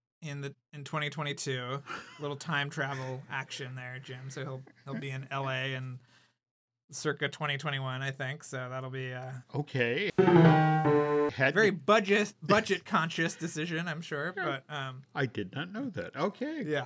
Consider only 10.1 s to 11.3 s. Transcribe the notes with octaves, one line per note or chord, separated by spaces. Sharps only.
F#3
F3
E3
D#3
D3